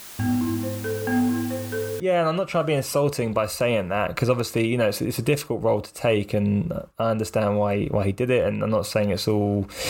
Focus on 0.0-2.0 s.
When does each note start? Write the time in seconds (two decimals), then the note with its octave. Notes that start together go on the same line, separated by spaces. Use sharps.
0.19 G#2 B3
0.41 E4
0.63 C5
0.84 A4
1.07 B3
1.29 E4
1.50 C5
1.72 A4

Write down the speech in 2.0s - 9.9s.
Yeah, and I'm not trying to be insulting by saying that because obviously you know it's, it's, a difficult role to take, and I understand why why he did it, and I'm not saying it's all